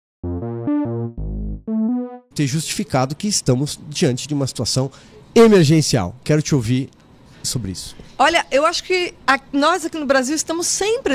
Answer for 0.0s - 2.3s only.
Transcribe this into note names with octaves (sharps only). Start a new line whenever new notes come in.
F2
A#2
D4
A#2
G#1
A3
B3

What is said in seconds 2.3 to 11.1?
ter justificado que estamos diante de uma situação emergencial. Quero te ouvir sobre isso. Olha, eu acho que a, nós aqui no Brasil estamos sempre